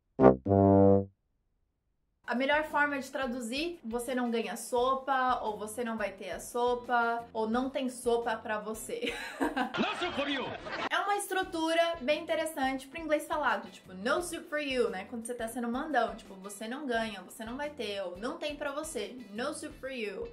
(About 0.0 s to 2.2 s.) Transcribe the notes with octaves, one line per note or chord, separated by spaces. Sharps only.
C2 C3
G2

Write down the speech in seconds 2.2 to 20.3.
A melhor forma de traduzir, você não ganha sopa, ou você não vai ter a sopa, ou não tem sopa pra você. No soup for you! Uma estrutura bem interessante pro inglês falado, tipo, no soup for you, né? Quando você tá sendo mandão, tipo, você não ganha, você não vai ter, ou não tem pra você, no soup for you.